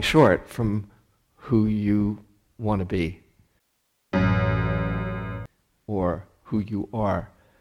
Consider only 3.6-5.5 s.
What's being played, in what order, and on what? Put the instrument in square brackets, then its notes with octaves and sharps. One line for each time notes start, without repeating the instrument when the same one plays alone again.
[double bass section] A1 [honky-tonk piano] F#2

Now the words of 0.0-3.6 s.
short from who you want to be